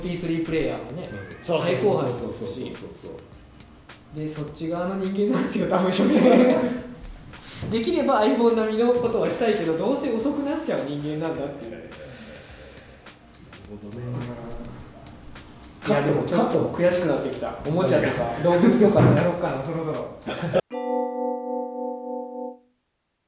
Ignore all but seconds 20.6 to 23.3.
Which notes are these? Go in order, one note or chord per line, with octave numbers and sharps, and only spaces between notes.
B3 D4 B4 C5 F#5 A5